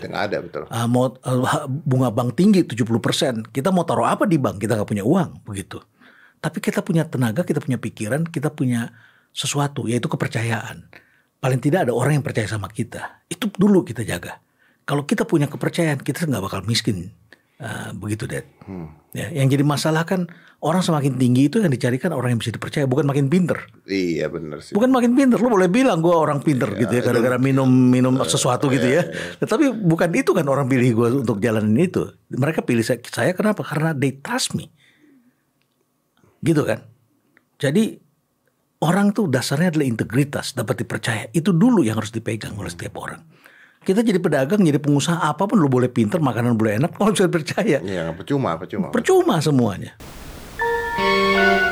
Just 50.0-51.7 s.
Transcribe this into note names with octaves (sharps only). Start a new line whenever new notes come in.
A#4 A#5 A6
G3 C#6
F#4 F5 F#6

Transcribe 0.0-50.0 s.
Nggak ada betul. Ah, mau eh, bunga bank tinggi 70%, kita mau taruh apa di bank? Kita nggak punya uang, begitu. Tapi kita punya tenaga, kita punya pikiran, kita punya sesuatu, yaitu kepercayaan. Paling tidak ada orang yang percaya sama kita. Itu dulu kita jaga. Kalau kita punya kepercayaan, kita nggak bakal miskin. Ah, begitu, Dad. Ya, yang jadi masalah kan orang semakin tinggi itu yang dicarikan orang yang bisa dipercaya, bukan makin pinter. Iya benar sih. Bukan makin pinter, lu boleh bilang gue orang pinter gitu ya, gara-gara minum minum sesuatu gitu ya. Tetapi bukan itu kan orang pilih gue untuk jalanin itu. Mereka pilih saya, saya kenapa? Karena they trust me. Gitu kan. Jadi orang tuh dasarnya adalah integritas, dapat dipercaya. Itu dulu yang harus dipegang oleh setiap orang. Kita jadi pedagang, jadi pengusaha apa pun lu boleh pinter, makanan boleh enak, kalau bisa percaya. Iya percuma, percuma. Percuma semuanya.